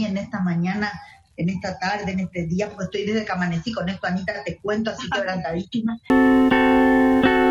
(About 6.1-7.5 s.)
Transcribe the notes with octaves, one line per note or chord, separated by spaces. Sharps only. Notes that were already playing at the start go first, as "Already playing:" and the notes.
Already playing: C4 F#4 A4
C4 F#4 A4
C4 F#4 A4